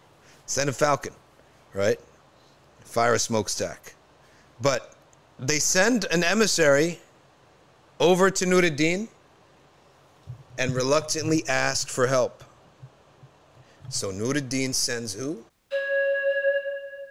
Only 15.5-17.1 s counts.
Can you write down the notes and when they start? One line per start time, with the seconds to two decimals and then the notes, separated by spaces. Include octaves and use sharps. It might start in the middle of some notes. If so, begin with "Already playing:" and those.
15.71 C#5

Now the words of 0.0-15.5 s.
Send a falcon, right? Fire a smokestack. But they send an emissary over to Nuruddin and reluctantly ask for help. So Nuruddin sends who?